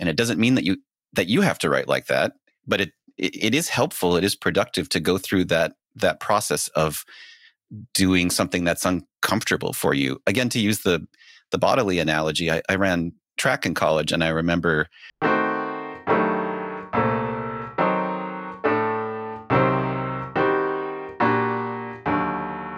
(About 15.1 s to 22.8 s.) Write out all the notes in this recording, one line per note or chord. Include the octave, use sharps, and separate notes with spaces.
D#3 A3 C4 F#4
G2 D#3 F#3 A3
C2 A#2 A3
D#3 F#3 C4 D#4 A4
A2 A3 D4 A4
C2 C3 D#3 F#3 C4
D#3 G3 C4 F#4
A#2 G3 D4 F#4
D#2 D3 F#3